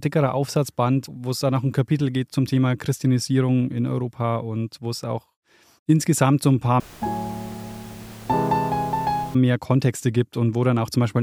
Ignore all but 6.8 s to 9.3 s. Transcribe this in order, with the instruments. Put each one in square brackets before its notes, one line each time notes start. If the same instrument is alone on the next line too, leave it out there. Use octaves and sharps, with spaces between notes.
[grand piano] A2 F#3 G#5
C3 E3 G#3 A5
A5
G#5
A5
G#5